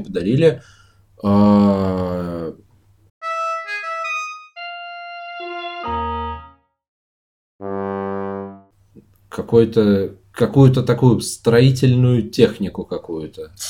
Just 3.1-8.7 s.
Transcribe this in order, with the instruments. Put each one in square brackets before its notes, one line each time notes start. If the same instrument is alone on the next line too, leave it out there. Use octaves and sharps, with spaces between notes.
[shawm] E5
G#4
E5
D#6
[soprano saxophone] F5
[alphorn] F4
[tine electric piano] D#2 A#5 D#6 [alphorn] A#3 [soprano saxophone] C#4
[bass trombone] G2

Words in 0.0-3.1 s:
подарили а,